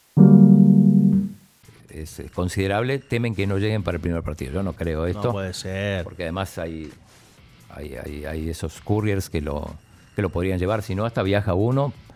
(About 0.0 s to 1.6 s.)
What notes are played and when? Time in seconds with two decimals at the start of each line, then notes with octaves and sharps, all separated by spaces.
0.17 D3 F#3 G3 A#3